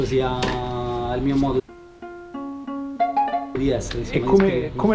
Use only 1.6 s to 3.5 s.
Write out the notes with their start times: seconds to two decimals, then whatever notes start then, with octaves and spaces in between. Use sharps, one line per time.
1.69 F4
2.02 F4
2.34 C#4
2.67 C#4
2.99 C#4 F5
3.17 G#5
3.28 D5
3.32 C#4 F5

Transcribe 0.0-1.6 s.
sia il mio modo